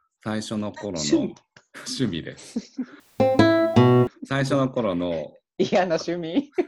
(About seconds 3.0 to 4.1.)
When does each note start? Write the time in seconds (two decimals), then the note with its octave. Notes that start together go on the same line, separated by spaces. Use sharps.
3.20 C4
3.39 E4
3.76 B2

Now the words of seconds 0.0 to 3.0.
最初の頃の趣味趣味です。